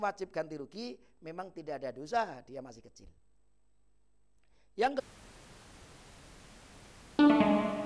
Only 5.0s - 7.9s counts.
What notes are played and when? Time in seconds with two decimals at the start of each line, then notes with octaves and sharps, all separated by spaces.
7.19 D4
7.30 A3
7.40 G#3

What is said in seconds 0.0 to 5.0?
wajib ganti rugi, memang tidak ada dosa, dia masih kecil. Yang